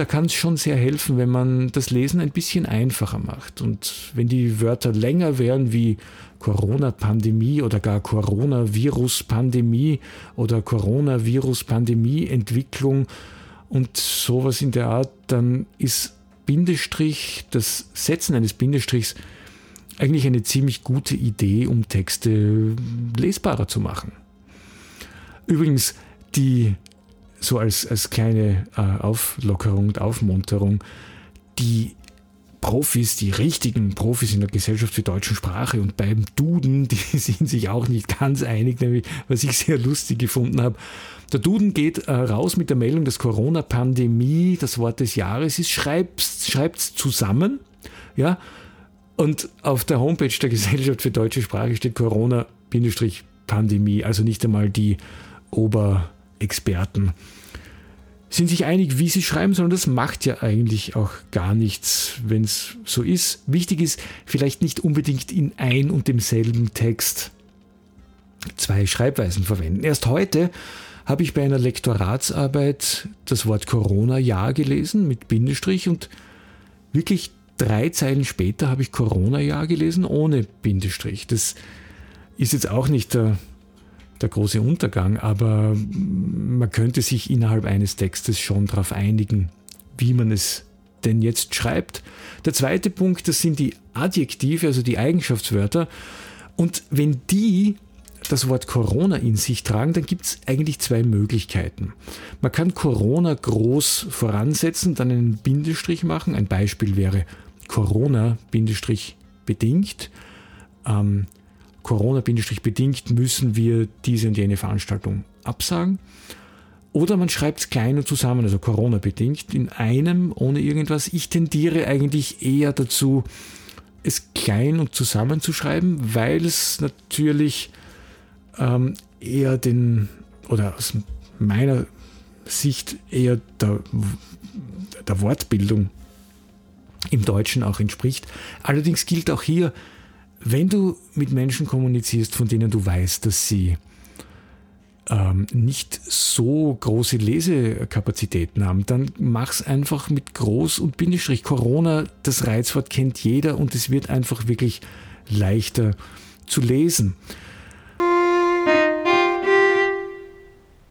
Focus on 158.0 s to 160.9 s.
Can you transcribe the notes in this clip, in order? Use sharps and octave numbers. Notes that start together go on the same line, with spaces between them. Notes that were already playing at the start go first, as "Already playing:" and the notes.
Already playing: F4
D#4
F4 G4
F4 G4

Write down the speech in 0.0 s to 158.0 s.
da kann es schon sehr helfen, wenn man das Lesen ein bisschen einfacher macht. Und wenn die Wörter länger wären wie Corona-Pandemie oder gar Coronavirus-Pandemie oder Coronavirus-Pandemie-Entwicklung und sowas in der Art, dann ist Bindestrich, das Setzen eines Bindestrichs eigentlich eine ziemlich gute Idee, um Texte lesbarer zu machen. Übrigens, die so als, als kleine äh, Auflockerung und Aufmunterung, die Profis, die richtigen Profis in der Gesellschaft für deutsche Sprache und beim Duden, die sind sich auch nicht ganz einig, nämlich was ich sehr lustig gefunden habe. Der Duden geht äh, raus mit der Meldung, dass Corona-Pandemie das Wort des Jahres ist, schreibt es zusammen, ja, und auf der Homepage der Gesellschaft für deutsche Sprache steht Corona-Pandemie, also nicht einmal die Oberexperten sind sich einig, wie sie schreiben sollen. Das macht ja eigentlich auch gar nichts, wenn es so ist. Wichtig ist vielleicht nicht unbedingt in ein und demselben Text zwei Schreibweisen verwenden. Erst heute habe ich bei einer Lektoratsarbeit das Wort Corona-Jahr gelesen mit Bindestrich und wirklich drei Zeilen später habe ich Corona-Jahr gelesen ohne Bindestrich. Das ist jetzt auch nicht der der große Untergang, aber man könnte sich innerhalb eines Textes schon darauf einigen, wie man es denn jetzt schreibt. Der zweite Punkt, das sind die Adjektive, also die Eigenschaftswörter. Und wenn die das Wort Corona in sich tragen, dann gibt es eigentlich zwei Möglichkeiten. Man kann Corona groß voransetzen, dann einen Bindestrich machen. Ein Beispiel wäre Corona-bedingt. Ähm, Corona-bedingt müssen wir diese und jene Veranstaltung absagen. Oder man schreibt es klein und zusammen, also Corona-bedingt, in einem, ohne irgendwas. Ich tendiere eigentlich eher dazu, es klein und zusammen zu schreiben, weil es natürlich ähm, eher den, oder aus meiner Sicht eher der, der Wortbildung im Deutschen auch entspricht. Allerdings gilt auch hier, wenn du mit Menschen kommunizierst, von denen du weißt, dass sie ähm, nicht so große Lesekapazitäten haben, dann mach's einfach mit Groß- und Bindestrich. Corona, das Reizwort kennt jeder und es wird einfach wirklich leichter zu lesen.